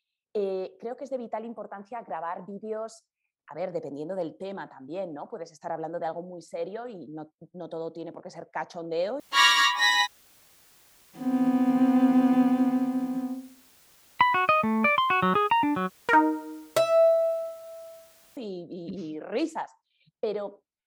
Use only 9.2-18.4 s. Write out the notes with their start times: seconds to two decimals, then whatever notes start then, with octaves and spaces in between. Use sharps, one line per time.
9.34 B5 C#6 D6 F6 G#6 A#6
9.77 G#5 B5 A#6 B6
11.19 B3 C4
14.21 B5
14.34 F#4
14.49 D#5
14.63 A3
14.84 D5
14.98 C6
15.10 F#4
15.22 F#3
15.35 G#4
15.51 A#5
15.63 D4
15.76 F#3
16.09 D#4 A#4
16.77 E5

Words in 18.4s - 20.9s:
y risas, pero